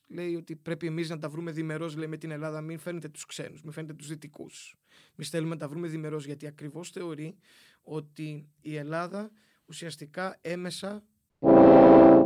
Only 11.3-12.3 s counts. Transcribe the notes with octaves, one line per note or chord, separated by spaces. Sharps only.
E2 A2 C#3 G3 C4 E4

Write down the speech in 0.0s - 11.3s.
Λέει ότι πρέπει εμείς να τα βρούμε διμερό, λέει με την Ελλάδα, μην φαίνεται τους ξένους, μην φαίνεται τους δυτικούς. Εμείς θέλουμε να τα βρούμε διμερό, γιατί ακριβώς θεωρεί ότι η Ελλάδα ουσιαστικά έμεσα